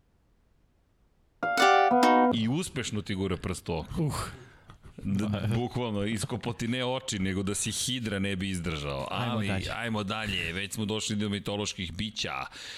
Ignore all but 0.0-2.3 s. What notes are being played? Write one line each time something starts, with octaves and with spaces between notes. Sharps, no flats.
F5
G4 D5 F#5
B3
D#4 F#4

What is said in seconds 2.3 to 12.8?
I uspešno ti gura prst u oko. Uh. Da, bukvalno, iskopoti ne oči, nego da si hidra ne bi izdržao. Ali, ajmo dalje. ajmo dalje. Već smo došli do mitoloških bića.